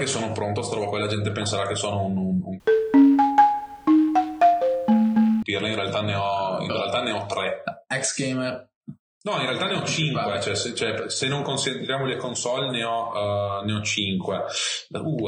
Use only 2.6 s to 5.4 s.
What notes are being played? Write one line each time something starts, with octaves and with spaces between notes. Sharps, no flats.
A4
C#4
G#5
G#5
D#4
F#5
F5
C5
A3
A3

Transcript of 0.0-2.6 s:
che sono pronto a sta roba, poi la gente penserà che sono un, un, un